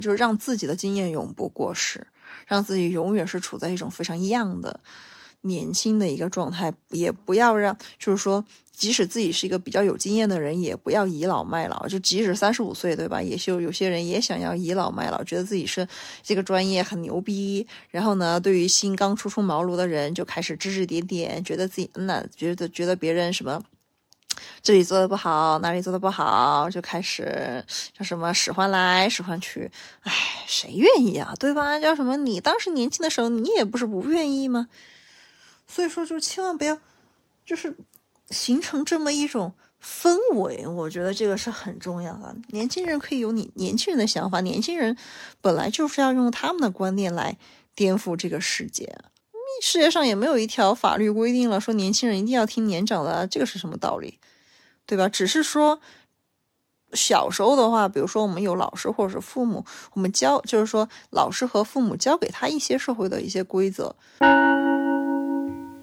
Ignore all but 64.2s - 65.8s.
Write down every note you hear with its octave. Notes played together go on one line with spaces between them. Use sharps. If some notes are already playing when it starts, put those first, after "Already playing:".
C#4 E4 A#5 F#6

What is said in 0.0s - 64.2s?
就是让自己的经验永不过时，让自己永远是处在一种非常一样的年轻的一个状态，也不要让，就是说。即使自己是一个比较有经验的人，也不要倚老卖老。就即使三十五岁，对吧？也就有些人也想要倚老卖老，觉得自己是这个专业很牛逼。然后呢，对于新刚初出茅庐的人，就开始指指点点，觉得自己那觉得觉得别人什么这里做的不好，哪里做的不好，就开始叫什么使唤来使唤去。唉，谁愿意啊？对吧？叫什么？你当时年轻的时候，你也不是不愿意吗？所以说，就千万不要，就是。形成这么一种氛围，我觉得这个是很重要的。年轻人可以有你年轻人的想法，年轻人本来就是要用他们的观念来颠覆这个世界。世界上也没有一条法律规定了说年轻人一定要听年长的，这个是什么道理？对吧？只是说小时候的话，比如说我们有老师或者是父母，我们教就是说老师和父母教给他一些社会的一些规则，